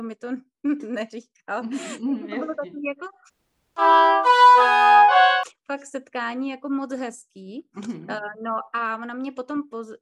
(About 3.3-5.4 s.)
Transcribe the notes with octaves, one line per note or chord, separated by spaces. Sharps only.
E4 G4
B4
B3 G#4 G#5 D#6
C5 C#5 F#5